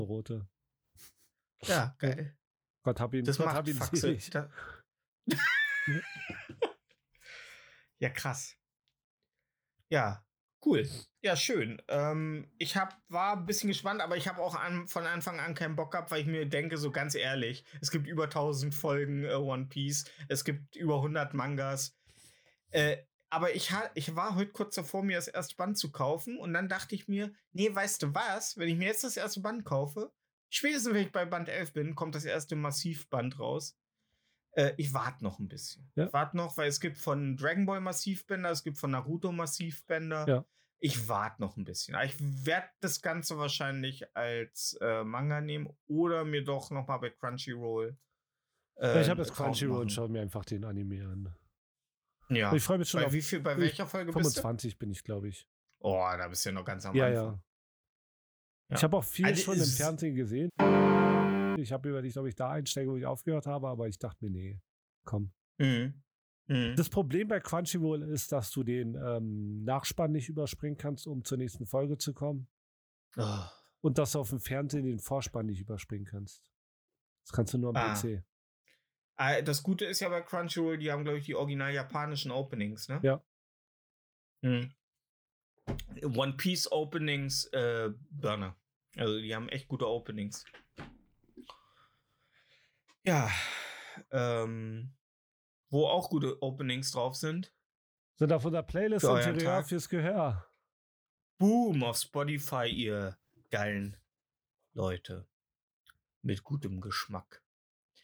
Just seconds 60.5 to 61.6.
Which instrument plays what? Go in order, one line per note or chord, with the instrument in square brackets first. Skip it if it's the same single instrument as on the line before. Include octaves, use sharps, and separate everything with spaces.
[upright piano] G2 G3 [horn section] D3 F3 A#3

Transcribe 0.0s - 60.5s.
rote. Ja, geil. Gott hab ihn, Das Gott macht hab ihn Faxe. selig. Da- ja, krass. Ja, cool. Ja, schön. Ähm, ich hab, war ein bisschen gespannt, aber ich habe auch an, von Anfang an keinen Bock gehabt, weil ich mir denke, so ganz ehrlich, es gibt über 1000 Folgen äh, One Piece, es gibt über 100 Mangas. Äh, aber ich, ich war heute kurz davor, mir das erste Band zu kaufen und dann dachte ich mir, nee, weißt du was, wenn ich mir jetzt das erste Band kaufe, spätestens wenn ich bei Band 11 bin, kommt das erste Massivband raus. Äh, ich warte noch ein bisschen. Ja. Ich warte noch, weil es gibt von Dragon Ball Massivbänder, es gibt von Naruto Massivbänder. Ja. Ich warte noch ein bisschen. Aber Ich werde das Ganze wahrscheinlich als äh, Manga nehmen oder mir doch noch mal bei Crunchyroll. äh, Ja, ich habe das Crunchyroll und schaue mir einfach den Anime an. Ja. Ich freue mich schon Bei, auf wie viel, bei welcher Folge bist du? 25 bin ich, glaube ich. Oh, da bist du ja noch ganz am Ja, Anfang. ja. Ja. Ich habe auch viel Also schon im Fernsehen gesehen.